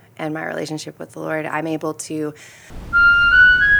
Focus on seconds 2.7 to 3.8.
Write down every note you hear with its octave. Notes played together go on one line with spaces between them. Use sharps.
F6
F#6
G#6